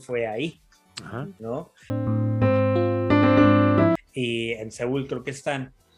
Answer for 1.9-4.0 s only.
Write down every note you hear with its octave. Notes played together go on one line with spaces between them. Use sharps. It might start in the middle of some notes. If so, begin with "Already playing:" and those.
Already playing: A2 C4 D4
A2
G#2 C4
F4
G#2 D4
C4
D4
G#2
F3 E4